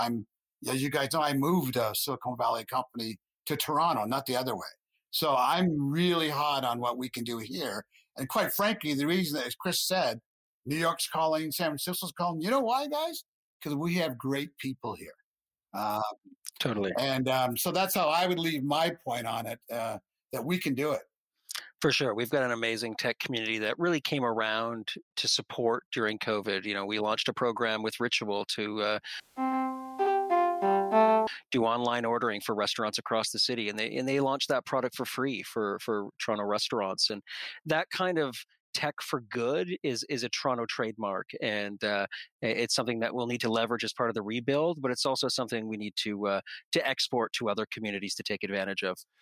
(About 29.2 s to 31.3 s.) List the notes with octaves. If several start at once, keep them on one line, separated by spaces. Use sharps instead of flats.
C4
G4
F4
G3
A3